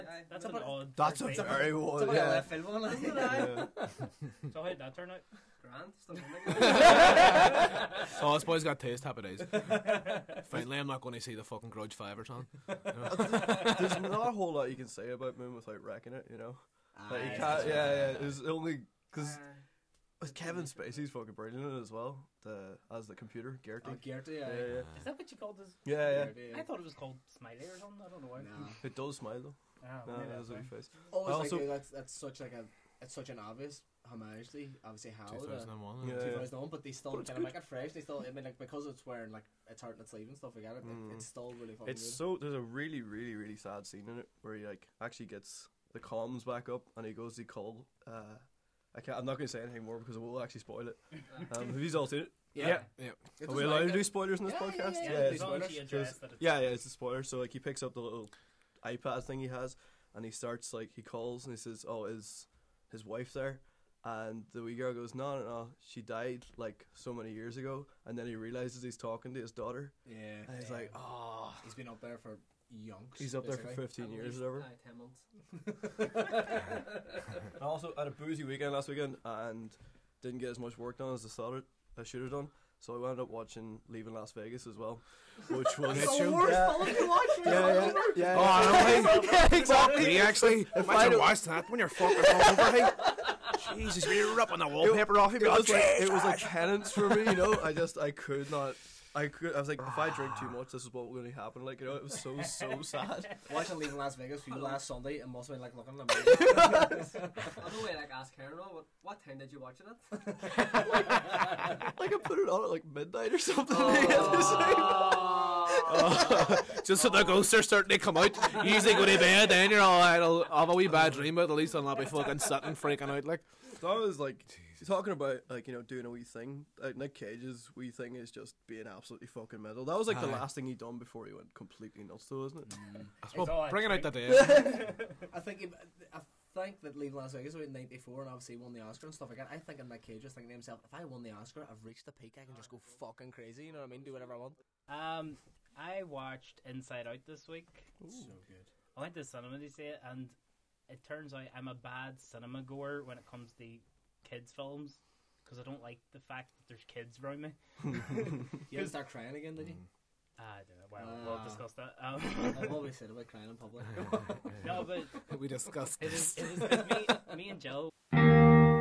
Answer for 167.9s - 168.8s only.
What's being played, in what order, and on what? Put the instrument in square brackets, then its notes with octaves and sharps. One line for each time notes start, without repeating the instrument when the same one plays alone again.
[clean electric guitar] D#2 A#3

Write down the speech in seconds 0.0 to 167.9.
That's, aye. that's Moon an was odd. That's a first date. very It's one. about a Yeah. left field one, isn't it? yeah. So how did that turn out? Grand, still Oh, this boy's got taste. Happy days. Finally, I'm not going to see the fucking Grudge 5 or something. There's not a whole lot you can say about Moon without wrecking it, you know? Like, you can't, yeah, yeah. There's only. Because Uh, Kevin Spacey's fucking brilliant in it as well. The, as the computer, GERTY. Oh, GERTY, yeah, aye. yeah. Is that what you called this? Yeah, yeah. GERTY, I thought it was called Smiley or something. I don't know why. No. It does smile though. Oh, No, maybe that's that's a why. wee face. Always Also- like that's that's such like a it's such an obvious homage to obviously how the 2001. Yeah. 2001, but they still But it's kind of good. make it fresh. They still, I mean, like because it's wearing like it's hurt in its sleeve and stuff again. It, Mm. it's still really fucking It's good. so. There's a really, really, really sad scene in it where he like actually gets the comms back up and he goes to call. Uh, I can't. I'm not going to say anything more because it will actually spoil it. Um, have you all seen it? yeah. yeah. It Are we doesn't allowed to do spoilers in this Yeah, yeah, podcast? yeah, Yeah, yeah, as it's- spoilers. you address that it's Yeah, yeah, it's a spoiler. So like he picks up the little iPad thing he has, and he starts like he calls and he says, "Oh, is his wife there?" And the wee girl goes, "No, no, no, she died like so many years ago." And then he realizes he's talking to his daughter, Yeah, and he's like, "Oh." he's been up there for yonks. He's up there for basically. 15 years or whatever. Aye, ten months. I also had a boozy weekend last weekend and didn't get as much work done as I thought it, I should have done. So I wound up watching Leaving Las Vegas as well, which was It's the worst yeah, film to watch. yeah, yeah, yeah, Oh, I know, hey. yeah, exactly. Me, actually. I Imagine don't- watching that when you're fucking over, hey. Jesus, you're ripping the wallpaper off. You'd It like, was like it was like penance for me, you know. I just I could not. I could. I was like, if I drink too much, this is what will really happen. Like you know, it was so so sad. Watching Leaving Las Vegas for you last Sunday, it must have been like looking at the I don't way like ask Karen all, what, what time did you watch it at? Like I put it on at like midnight or something. Oh. Just so the ghosts are starting to come out. You usually go to bed, then you're all right, I'll I'll have a wee bad dream, but at least I'll not be fucking sitting freaking out. Like, So I was like talking about like you know doing a wee thing. Like Nick Cage's wee thing is just being absolutely fucking mental. That was like the Aye. last thing he done before he went completely nuts, though, isn't it? well, all I bring it out drink. the day. I think it, I think that Leaving Las Vegas was in '94 and obviously won the Oscar and stuff like that. I think in Nick Cage was thinking to himself, if I won the Oscar, I've reached the peak. I can just go fucking crazy. You know what I mean? Do whatever I want. Um, I watched Inside Out this week. So good. I went to cinema to see it, and it turns out I'm a bad cinema goer when it comes to kids' films because I don't like the fact that there's kids around me. You didn't start crying again, did you? Ah, I don't know. Well, we'll Ah. discuss that. Um, I've always said about crying in public. no, but we discussed it this. is. It is 'cause me, me and Jill